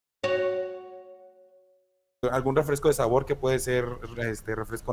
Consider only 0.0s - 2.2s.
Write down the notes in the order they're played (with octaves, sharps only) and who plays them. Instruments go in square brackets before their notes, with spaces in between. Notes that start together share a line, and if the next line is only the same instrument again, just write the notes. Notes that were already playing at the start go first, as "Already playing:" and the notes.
[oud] F#4 C#5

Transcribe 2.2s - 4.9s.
algún refresco de sabor que puede ser este refresco